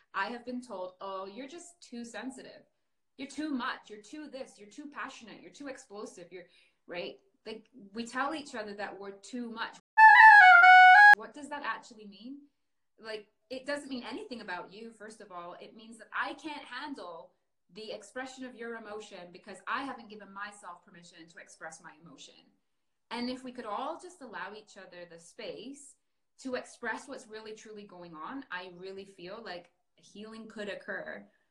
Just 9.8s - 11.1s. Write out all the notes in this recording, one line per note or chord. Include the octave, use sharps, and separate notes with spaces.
A5
G#5
B5
A5
G#5
F#5
F5
F#5
G#5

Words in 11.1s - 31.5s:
What does that actually mean? Like it doesn't mean anything about you first of all. It means that i can't handle the expression of your emotion because i haven't given myself permission to express my emotion. And if we could all just allow each other the space to express what's really truly going on i really feel like healing could occur